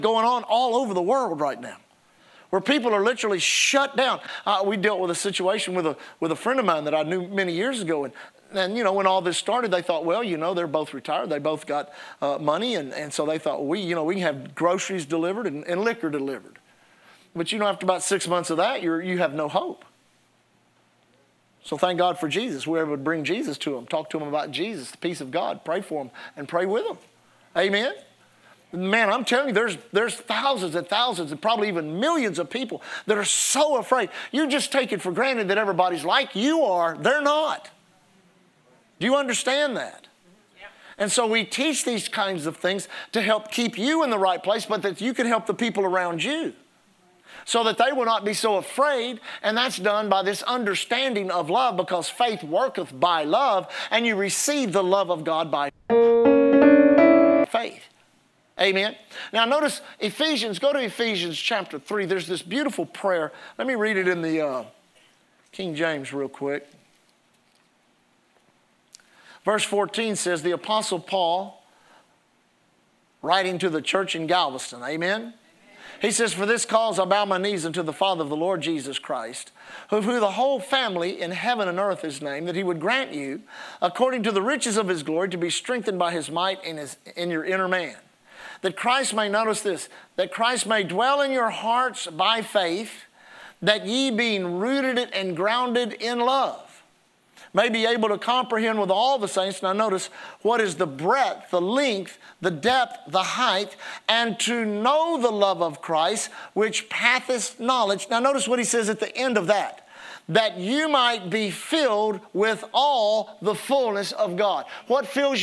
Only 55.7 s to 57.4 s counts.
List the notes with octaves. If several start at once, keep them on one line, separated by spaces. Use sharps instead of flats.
A#3
C#4
C#4
D4
E4